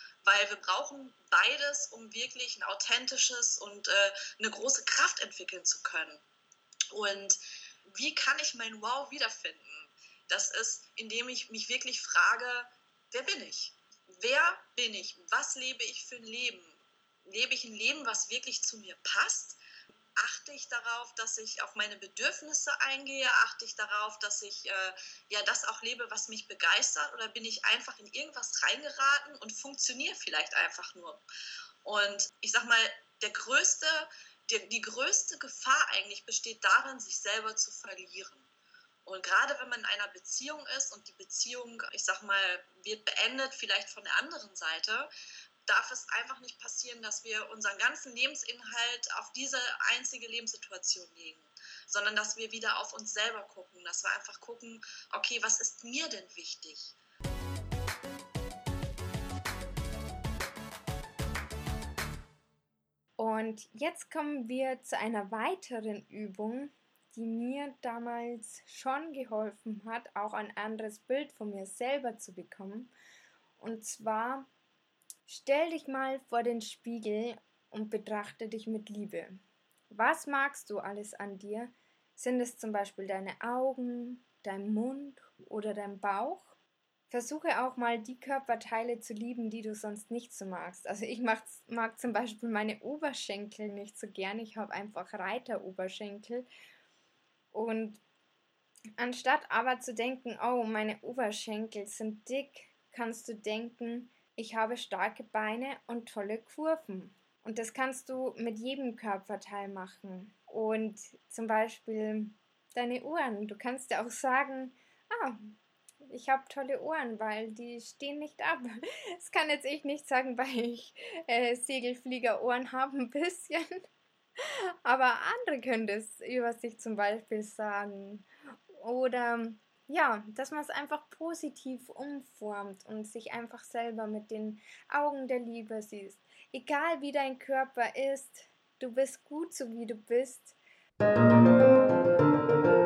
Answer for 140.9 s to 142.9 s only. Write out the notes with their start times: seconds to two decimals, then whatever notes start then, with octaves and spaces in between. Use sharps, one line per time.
141.00 G#3 D#5
141.16 A#2 D#5
141.30 A#2 D5
141.45 F3 C5
141.60 C4
141.75 G#3
141.89 F3
142.05 F3
142.19 D3 A#4
142.34 D3
142.49 D3 A#4
142.64 F3
142.69 A#4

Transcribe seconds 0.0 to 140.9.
weil wir brauchen beides, um wirklich ein authentisches und äh, eine große Kraft entwickeln zu können. Und wie kann ich mein Wow wiederfinden? Das ist, indem ich mich wirklich frage, wer bin ich? Wer bin ich? Was lebe ich für ein Leben? Lebe ich ein Leben, was wirklich zu mir passt? Achte ich darauf, dass ich auf meine Bedürfnisse eingehe? Achte ich darauf, dass ich äh, ja das auch lebe, was mich begeistert? Oder bin ich einfach in irgendwas reingeraten und funktioniere vielleicht einfach nur? Und ich sag mal, der größte, die, die größte Gefahr eigentlich besteht darin, sich selber zu verlieren. Und gerade wenn man in einer Beziehung ist und die Beziehung, ich sag mal, wird beendet, vielleicht von der anderen Seite, darf es einfach nicht passieren, dass wir unseren ganzen Lebensinhalt auf diese einzige Lebenssituation legen, sondern dass wir wieder auf uns selber gucken, dass wir einfach gucken, okay, was ist mir denn wichtig? Und jetzt kommen wir zu einer weiteren Übung, die mir damals schon geholfen hat, auch ein anderes Bild von mir selber zu bekommen. Und zwar, stell dich mal vor den Spiegel und betrachte dich mit Liebe. Was magst du alles an dir? Sind es zum Beispiel deine Augen, dein Mund oder dein Bauch? Versuche auch mal die Körperteile zu lieben, die du sonst nicht so magst. Also ich mag, zum Beispiel meine Oberschenkel nicht so gern. Ich habe einfach Reiteroberschenkel und anstatt aber zu denken, oh, meine Oberschenkel sind dick, kannst du denken, ich habe starke Beine und tolle Kurven. Und das kannst du mit jedem Körperteil machen. Und zum Beispiel deine Ohren. Du kannst ja auch sagen, ah, ich habe tolle Ohren, weil die stehen nicht ab. Das kann jetzt ich nicht sagen, weil ich äh, Segelfliegerohren habe ein bisschen. Aber andere können das über sich zum Beispiel sagen. Oder ja, dass man es einfach positiv umformt und sich einfach selber mit den Augen der Liebe sieht. Egal wie dein Körper ist, du bist gut so wie du bist